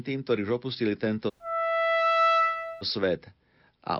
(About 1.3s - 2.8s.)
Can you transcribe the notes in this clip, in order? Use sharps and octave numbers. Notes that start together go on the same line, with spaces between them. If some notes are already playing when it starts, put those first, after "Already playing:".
E5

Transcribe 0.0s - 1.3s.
tým, ktorí už opustili tento